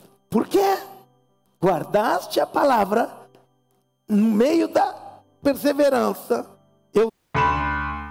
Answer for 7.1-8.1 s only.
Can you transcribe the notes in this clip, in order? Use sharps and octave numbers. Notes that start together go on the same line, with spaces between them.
D2 B5 E7